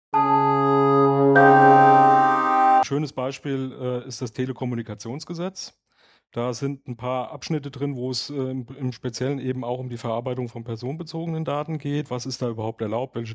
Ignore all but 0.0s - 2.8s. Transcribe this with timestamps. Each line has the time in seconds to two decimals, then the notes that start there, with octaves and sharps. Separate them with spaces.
0.14 C#3 G#4 A5
1.35 C4 D#4 G4 C5 F5 G6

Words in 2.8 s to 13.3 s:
schönes Beispiel äh, ist das Telekommunikationsgesetz. Da sind ein paar Abschnitte drin, wo es äh, im Speziellen eben auch um die Verarbeitung von personenbezogenen Daten geht. Was ist da überhaupt erlaubt? Welche